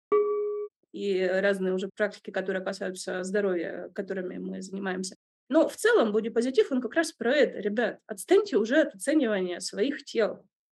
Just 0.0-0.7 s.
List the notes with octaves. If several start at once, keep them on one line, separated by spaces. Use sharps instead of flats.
G#4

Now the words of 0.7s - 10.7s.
и разные уже практики, которые касаются здоровья, которыми мы занимаемся. Но в целом бодипозитив, он как раз про это. Ребят, отстаньте уже от оценивания своих тел.